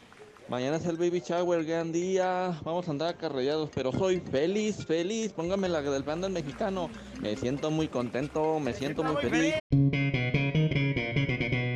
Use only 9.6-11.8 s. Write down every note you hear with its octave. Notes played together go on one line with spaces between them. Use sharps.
C#3
C#3
B2
C#3
D#3
B2
C#3
A#2
C#3
B2
A#2
B2